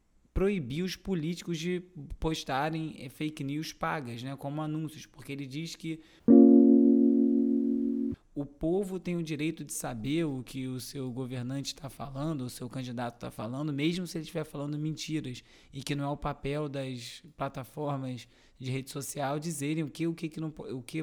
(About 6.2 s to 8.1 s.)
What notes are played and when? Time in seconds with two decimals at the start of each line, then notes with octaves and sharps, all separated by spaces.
6.28 A#3 C#4 F4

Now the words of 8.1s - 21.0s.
o povo tem o direito de saber o que o seu governante está falando, o seu candidato está falando, mesmo se ele estiver falando mentiras, e que não é o papel das plataformas de rede social dizerem o que, o que, que, não, o que